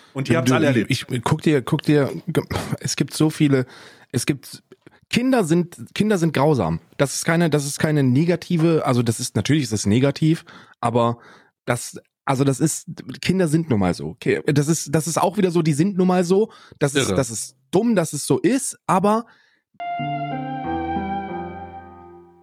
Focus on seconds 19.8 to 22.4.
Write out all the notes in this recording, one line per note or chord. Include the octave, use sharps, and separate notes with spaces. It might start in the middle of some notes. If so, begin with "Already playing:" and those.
Already playing: F5
D3
C4 G5
E2
G3
F2